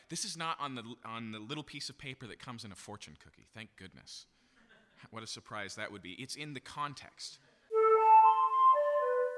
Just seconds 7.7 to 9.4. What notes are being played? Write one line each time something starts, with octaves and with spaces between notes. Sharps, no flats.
A4
A5
C6
C6
D5
B4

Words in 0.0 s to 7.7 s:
This is not on the, on the little piece of paper that comes in a fortune cookie, thank goodness. What a surprise that would be. It's in the context.